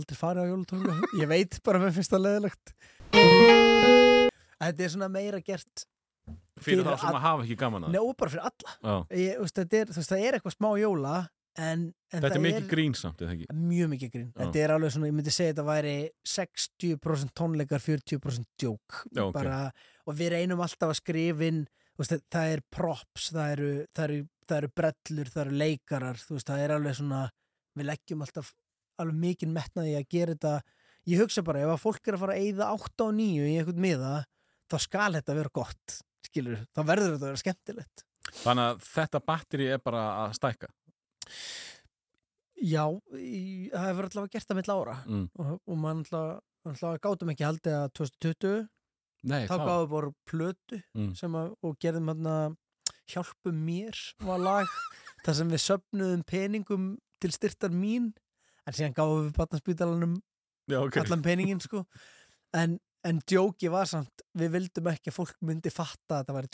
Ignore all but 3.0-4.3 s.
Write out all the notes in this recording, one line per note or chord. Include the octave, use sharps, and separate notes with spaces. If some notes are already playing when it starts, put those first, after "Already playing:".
G#3 A#4
F3
F#3
A#3
G#4
B3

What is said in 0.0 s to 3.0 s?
aldrei farið á jólatónleika ég veit bara með það leðilegt